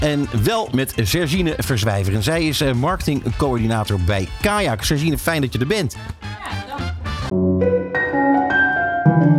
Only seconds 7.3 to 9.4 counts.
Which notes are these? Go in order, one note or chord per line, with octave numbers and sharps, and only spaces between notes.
F#2
B4
A#6
C#4
F#5
G6
F5
E3
D4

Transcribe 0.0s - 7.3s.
En wel met Sergine Verzwijver. En zij is uh, marketingcoördinator bij Kayak. Sergine, fijn dat je er bent. Ja, dank.